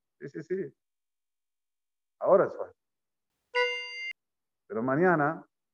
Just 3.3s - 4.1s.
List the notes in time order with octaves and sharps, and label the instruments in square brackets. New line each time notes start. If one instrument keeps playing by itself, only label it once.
[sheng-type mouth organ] B4 [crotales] C7 F7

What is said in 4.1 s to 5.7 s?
Pero mañana,